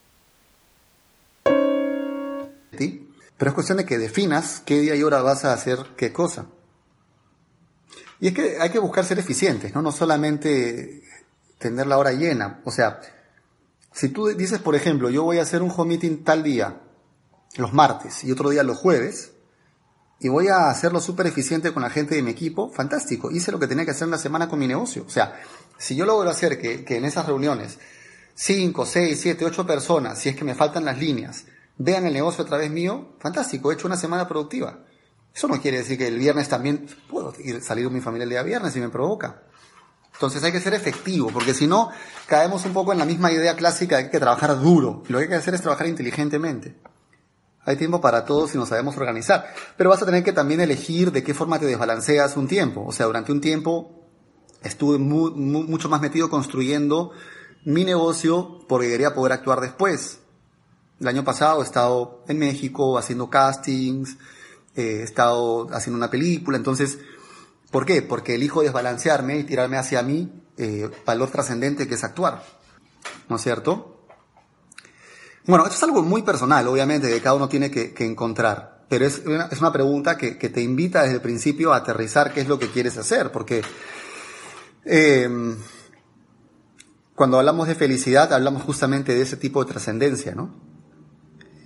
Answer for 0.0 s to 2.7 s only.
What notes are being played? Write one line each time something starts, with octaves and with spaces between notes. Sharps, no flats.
C#4 D#4 C5 C#5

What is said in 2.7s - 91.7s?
ti. Pero es cuestión de que definas qué día y hora vas a hacer qué cosa. Y es que hay que buscar ser eficientes, ¿no? No solamente tener la hora llena. O sea, si tú dices, por ejemplo, yo voy a hacer un home meeting tal día, los martes, y otro día los jueves, y voy a hacerlo súper eficiente con la gente de mi equipo, fantástico. Hice lo que tenía que hacer en la semana con mi negocio. O sea, si yo logro hacer que, que en esas reuniones 5, 6, 7, 8 personas, si es que me faltan las líneas, vean el negocio a través mío, fantástico, he hecho una semana productiva. Eso no quiere decir que el viernes también puedo ir, salir con mi familia el día viernes si me provoca. Entonces hay que ser efectivo, porque si no, caemos un poco en la misma idea clásica de que hay que trabajar duro. lo que hay que hacer es trabajar inteligentemente. Hay tiempo para todos si nos sabemos organizar. Pero vas a tener que también elegir de qué forma te desbalanceas un tiempo. O sea, durante un tiempo estuve mucho más metido construyendo mi negocio porque quería poder actuar después. El año pasado he estado en México haciendo castings, he estado haciendo una película, entonces, ¿por qué? Porque elijo desbalancearme y tirarme hacia mí eh, valor trascendente que es actuar, ¿no es cierto? Bueno, esto es algo muy personal, obviamente, que cada uno tiene que, encontrar, pero es una, es una pregunta que, te invita desde el principio a aterrizar qué es lo que quieres hacer, porque eh, cuando hablamos de felicidad hablamos justamente de ese tipo de trascendencia, ¿no?